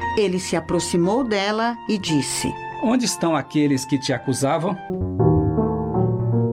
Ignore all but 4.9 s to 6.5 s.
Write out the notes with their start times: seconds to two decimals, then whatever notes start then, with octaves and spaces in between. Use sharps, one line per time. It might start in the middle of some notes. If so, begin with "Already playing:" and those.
Already playing: F#3
5.01 F#2
5.18 D#2 A#2
5.27 A2
5.36 F#2
5.45 A2
5.57 A3
5.94 A#2 F#3
6.19 A#2
6.32 A#3